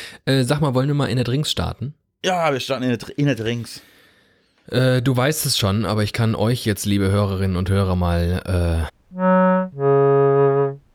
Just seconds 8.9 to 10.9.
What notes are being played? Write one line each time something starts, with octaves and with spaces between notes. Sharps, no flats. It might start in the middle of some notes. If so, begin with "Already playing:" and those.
F#3
C#3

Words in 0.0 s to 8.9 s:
Äh, sag mal, wollen wir mal in der Drinks starten? Ja, wir starten in der, in der Drinks. Äh, du weißt es schon, aber ich kann euch jetzt, liebe Hörerinnen und Hörer, mal